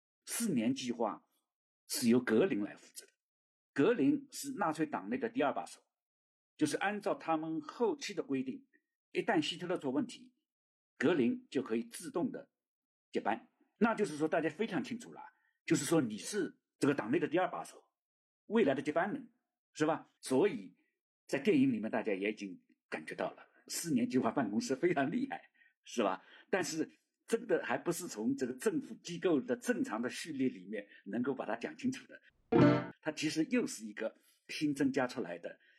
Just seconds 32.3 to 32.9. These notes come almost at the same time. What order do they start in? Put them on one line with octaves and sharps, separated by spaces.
A#3 F3 C3 D4